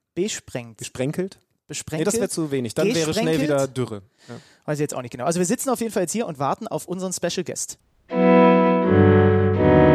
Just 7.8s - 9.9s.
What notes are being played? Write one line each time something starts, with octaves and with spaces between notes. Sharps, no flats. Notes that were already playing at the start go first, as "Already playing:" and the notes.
F#3 B3 E4
G2 D3 F#3
D#2 D3 F#3 B3 D#4